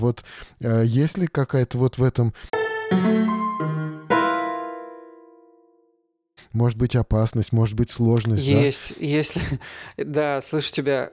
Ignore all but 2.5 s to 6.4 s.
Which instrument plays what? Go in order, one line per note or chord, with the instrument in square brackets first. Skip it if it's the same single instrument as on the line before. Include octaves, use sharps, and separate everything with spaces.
[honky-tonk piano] A4
F#3
A3
C6
D#3
[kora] E4 F4 A#4 B4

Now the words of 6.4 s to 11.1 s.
может быть, опасность, может быть, сложность? Есть, да? если Да, слышу тебя.